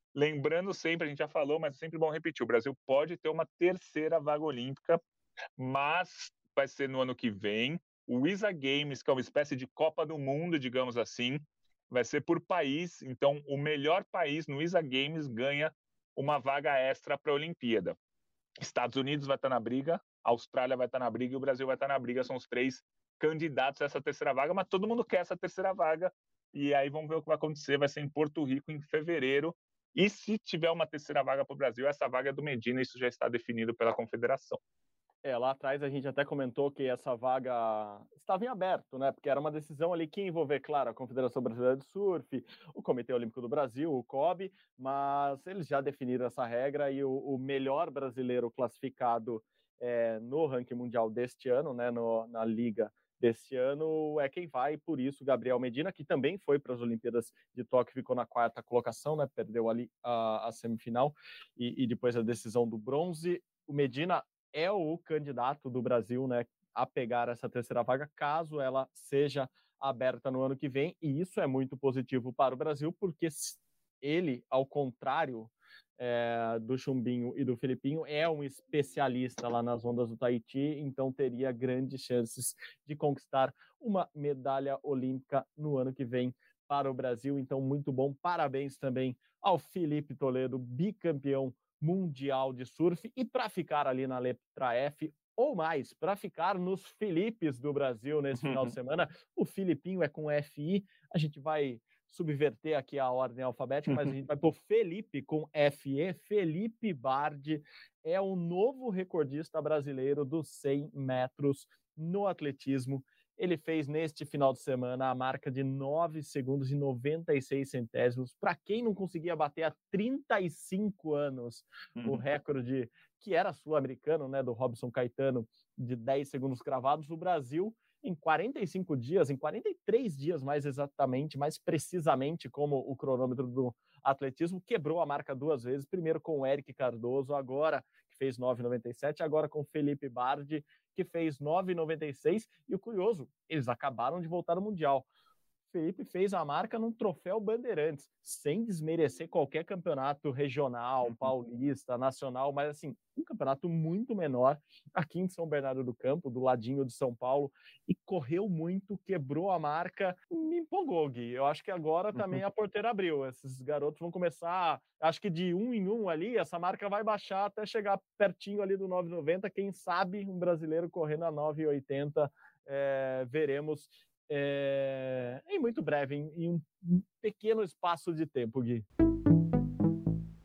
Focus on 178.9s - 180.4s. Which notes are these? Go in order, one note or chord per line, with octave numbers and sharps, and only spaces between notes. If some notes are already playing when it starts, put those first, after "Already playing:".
G#1 E4
G#2 E3 D4
G#1 B3
G#2 E3
A1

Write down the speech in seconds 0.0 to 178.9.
Lembrando sempre, a gente já falou, mas é sempre bom repetir: o Brasil pode ter uma terceira vaga olímpica, mas vai ser no ano que vem. O ISA Games, que é uma espécie de Copa do Mundo, digamos assim, vai ser por país. Então, o melhor país no ISA Games ganha uma vaga extra para a Olimpíada. Estados Unidos vai estar na briga, Austrália vai estar na briga e o Brasil vai estar na briga. São os três candidatos a essa terceira vaga, mas todo mundo quer essa terceira vaga. E aí vamos ver o que vai acontecer. Vai ser em Porto Rico em fevereiro. E se tiver uma terceira vaga para o Brasil, essa vaga é do Medina, isso já está definido pela confederação. É, lá atrás a gente até comentou que essa vaga estava em aberto, né? Porque era uma decisão ali que envolver, claro, a Confederação Brasileira de Surf, o Comitê Olímpico do Brasil, o COB, mas eles já definiram essa regra e o, o melhor brasileiro classificado é, no ranking mundial deste ano, né? No, na liga desse ano é quem vai, por isso Gabriel Medina, que também foi para as Olimpíadas de Tóquio, ficou na quarta colocação, né? Perdeu ali a, a semifinal e, e depois a decisão do bronze. O Medina é o candidato do Brasil, né, a pegar essa terceira vaga, caso ela seja aberta no ano que vem, e isso é muito positivo para o Brasil, porque ele, ao contrário é, do Chumbinho e do Filipinho, é um especialista lá nas ondas do Tahiti, então teria grandes chances de conquistar uma medalha olímpica no ano que vem para o Brasil. Então, muito bom. Parabéns também ao Felipe Toledo, bicampeão mundial de surf. E para ficar ali na letra F ou mais, para ficar nos Filipes do Brasil nesse final de semana, o Filipinho é com FI, a gente vai subverter aqui a ordem alfabética, mas a gente vai pôr Felipe com FE, Felipe Bardi é o novo recordista brasileiro dos 100 metros no atletismo ele fez neste final de semana a marca de 9 segundos e 96 centésimos. Para quem não conseguia bater há 35 anos uhum. o recorde que era sul-americano, né, do Robson Caetano, de 10 segundos cravados, o Brasil em 45 dias, em 43 dias mais exatamente, mais precisamente, como o cronômetro do atletismo, quebrou a marca duas vezes, primeiro com o Eric Cardoso, agora que fez 9,97, agora com o Felipe Bardi, que fez 9,96, e o curioso, eles acabaram de voltar ao Mundial. Felipe fez a marca num troféu Bandeirantes, sem desmerecer qualquer campeonato regional, uhum. paulista, nacional, mas assim, um campeonato muito menor aqui em São Bernardo do Campo, do ladinho de São Paulo, e correu muito, quebrou a marca, me empolgou, Gui. Eu acho que agora também uhum. a porteira abriu. Esses garotos vão começar, acho que de um em um ali, essa marca vai baixar até chegar pertinho ali do 9,90. Quem sabe um brasileiro correndo a 9,80. É, veremos é, em muito breve, em, em, um pequeno espaço de tempo, Gui.